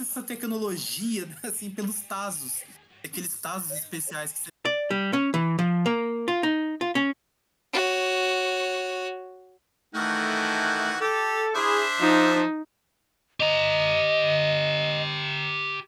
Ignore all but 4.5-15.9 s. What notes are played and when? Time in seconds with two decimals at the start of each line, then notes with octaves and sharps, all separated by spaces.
4.65 D5
4.91 G3
5.13 C#4
5.34 E3
5.59 F3
5.86 A#3
6.28 F4
6.43 D#4
6.81 F4
6.95 C#4
7.73 F#4 C#5
9.95 D#3 E3 A3 F#4
11.01 G4 A4
11.55 D4 E4 G#4 C5 E5
12.00 F3 D#4
13.40 G4 D#5 A#5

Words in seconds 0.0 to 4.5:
essa tecnologia, assim, pelos tazos. Aqueles tazos especiais que você